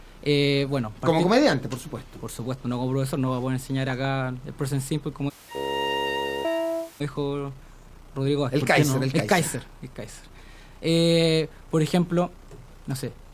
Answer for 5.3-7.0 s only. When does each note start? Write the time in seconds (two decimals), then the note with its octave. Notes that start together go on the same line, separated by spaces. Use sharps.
5.55 C#2 A#5
6.45 E4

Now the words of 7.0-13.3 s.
dijo Rodrigo. El ¿por qué Kaiser, no? el el Kaiser. Kaiser. el Kaiser. Eh, por ejemplo, no sé,